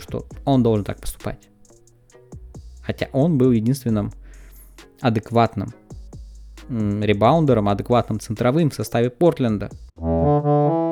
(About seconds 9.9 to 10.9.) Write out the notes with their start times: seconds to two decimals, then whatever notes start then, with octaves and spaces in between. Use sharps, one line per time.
9.99 E2
10.21 D3
10.41 D3
10.64 E3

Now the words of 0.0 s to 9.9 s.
что он должен так поступать. Хотя он был единственным адекватным ребаундером, адекватным центровым в составе Портленда.